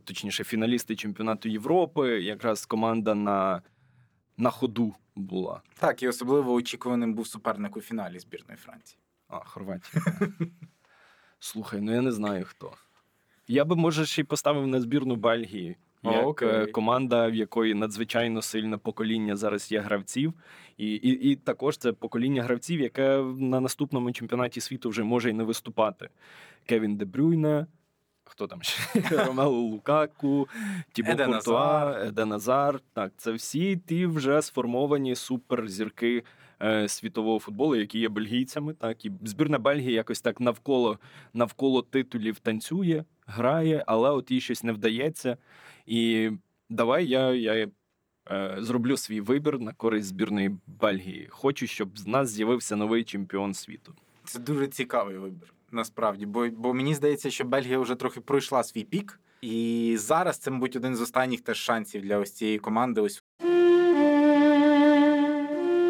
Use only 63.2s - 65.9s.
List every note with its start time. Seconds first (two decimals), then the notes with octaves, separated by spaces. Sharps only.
63.43 F4
63.96 D4
65.56 F4